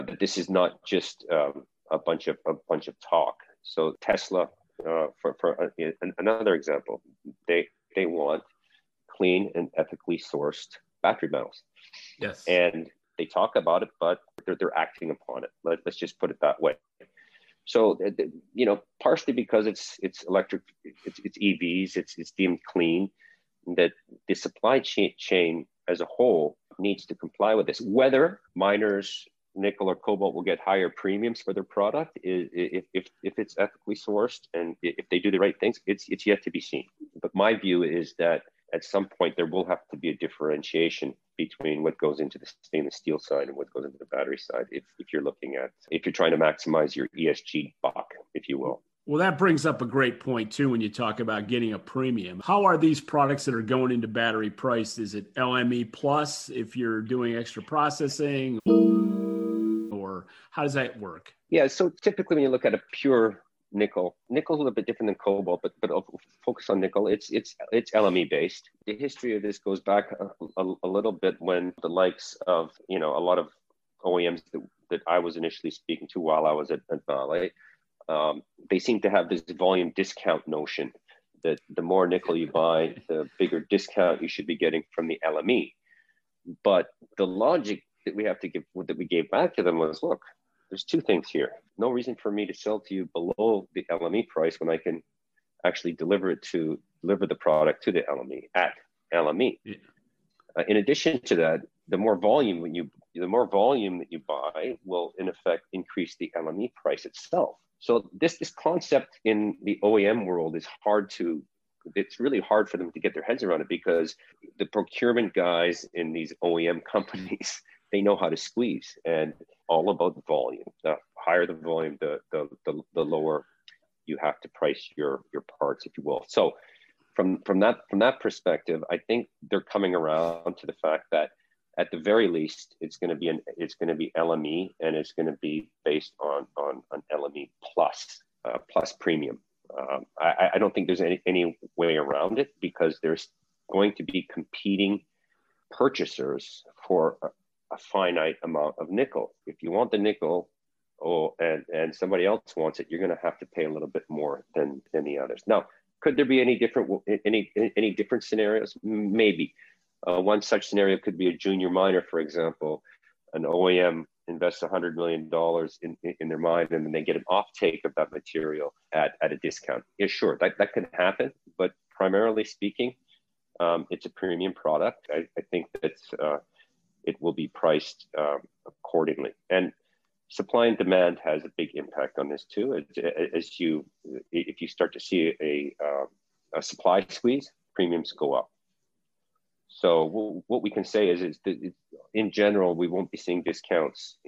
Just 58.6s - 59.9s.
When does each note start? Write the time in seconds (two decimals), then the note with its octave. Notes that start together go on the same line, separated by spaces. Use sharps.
58.66 G3 A3 E4 A#4 D#6